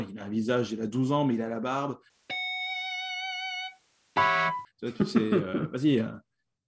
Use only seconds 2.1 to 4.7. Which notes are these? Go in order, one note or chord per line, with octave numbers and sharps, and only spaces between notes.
F#5
E3 G4 C#5 E5 F#5 B5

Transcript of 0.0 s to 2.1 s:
Il a un visage, il a 12 ans, mais il a la barbe.